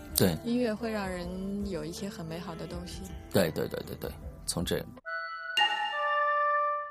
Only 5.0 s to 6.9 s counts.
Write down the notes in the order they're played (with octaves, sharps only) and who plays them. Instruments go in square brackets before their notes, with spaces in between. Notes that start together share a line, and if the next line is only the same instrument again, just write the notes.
[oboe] E5 [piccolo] F#6
[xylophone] G#5 A#6 F7 [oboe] A5 [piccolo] A6
[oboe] D5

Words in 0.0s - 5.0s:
对，音乐会让人有一些很美好的东西。对对对对对，从这